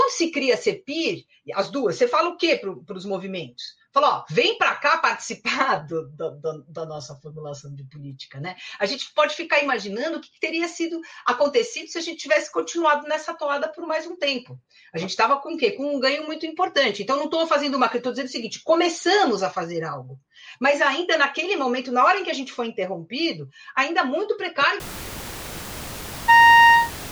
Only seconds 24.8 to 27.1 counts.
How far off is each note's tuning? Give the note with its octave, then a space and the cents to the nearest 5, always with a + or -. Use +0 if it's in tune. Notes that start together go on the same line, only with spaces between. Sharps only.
A#5 -5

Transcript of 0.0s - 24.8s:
Quando se cria a CEPIR, as duas, você fala o quê para os movimentos? falou: ó, vem para cá participar do, do, da nossa formulação de política, né? A gente pode ficar imaginando o que teria sido acontecido se a gente tivesse continuado nessa toada por mais um tempo. A gente estava com o quê? Com um ganho muito importante. Então, não estou fazendo uma crítica, estou dizendo o seguinte: começamos a fazer algo. Mas ainda naquele momento, na hora em que a gente foi interrompido, ainda muito precário